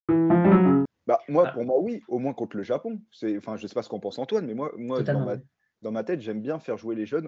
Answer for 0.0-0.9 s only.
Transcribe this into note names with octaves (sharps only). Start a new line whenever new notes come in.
E3
F3
G3
F#3
C#3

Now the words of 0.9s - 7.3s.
Bah, moi, ah. pour moi, oui, au moins contre le Japon. Enfin, je sais pas ce qu'en pense Antoine, mais moi, moi dans ma, dans ma tête, j'aime bien faire jouer les jeunes.